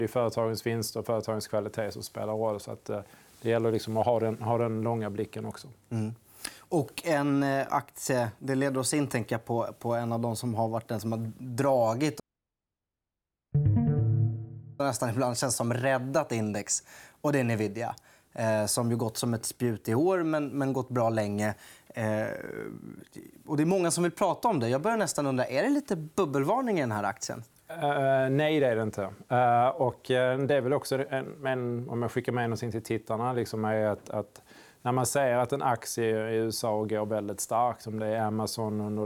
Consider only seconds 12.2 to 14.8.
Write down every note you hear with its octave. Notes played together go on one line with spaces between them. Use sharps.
D3
G#2
A#3
D3
A2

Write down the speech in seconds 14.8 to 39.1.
och nästan ibland känns som räddat index. Och det är Nvidia. Eh, som ju gått som ett spjut i år, men, men gått bra länge. Eh, och det är många som vill prata om det. Jag börjar nästan undra, är det lite bubbelvarning i den här aktien? Uh, nej, det är det inte. Uh, och, uh, det är väl också, en, en, om jag skickar med någonting till tittarna, liksom är att, att när man säger att en aktie i USA går väldigt starkt, som det är Amazon under